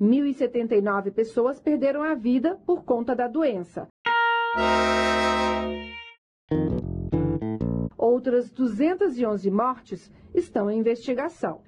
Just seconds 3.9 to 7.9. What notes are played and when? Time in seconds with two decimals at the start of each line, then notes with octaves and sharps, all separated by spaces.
4.06 A#4
4.56 D2 C4 D#4 E5
6.51 F2 D#3
6.68 D1 B1 B2
6.82 F1
7.12 F#1 D3 E3
7.42 A2
7.61 A#1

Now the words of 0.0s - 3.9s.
1.079 pessoas perderam a vida por conta da doença.